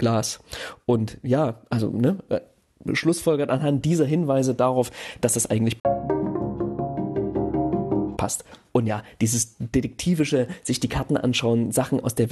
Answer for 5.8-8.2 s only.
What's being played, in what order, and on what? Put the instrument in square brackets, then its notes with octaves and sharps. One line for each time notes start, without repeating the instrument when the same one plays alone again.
[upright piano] C#2 [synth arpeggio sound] C#5 F5
[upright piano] C#3
[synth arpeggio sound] D#4 G4
[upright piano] G3 [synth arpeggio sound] D#4
[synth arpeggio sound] F4
[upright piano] C#2
[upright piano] C#2 [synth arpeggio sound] F4
[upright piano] C#3 [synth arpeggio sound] F4
[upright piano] G3 [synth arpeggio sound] D#4
[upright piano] C#2 [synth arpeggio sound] D#4 G4
[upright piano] C#2 [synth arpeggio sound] D#4 G4
[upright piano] C#3 [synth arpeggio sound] D#4 G4
[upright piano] G3 [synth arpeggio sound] F4
[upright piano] C#2 [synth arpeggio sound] D#4 G4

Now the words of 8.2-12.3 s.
passt. Und ja, dieses detektivische, sich die Karten anschauen, Sachen aus der